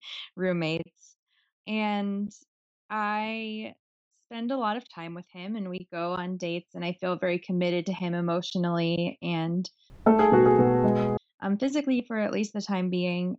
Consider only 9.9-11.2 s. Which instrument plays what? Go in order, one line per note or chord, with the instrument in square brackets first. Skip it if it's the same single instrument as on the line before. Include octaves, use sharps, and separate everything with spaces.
[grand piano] A3 A4
G#4
B2 F#4
G#4
B2
G#3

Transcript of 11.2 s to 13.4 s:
um, physically for at least the time being.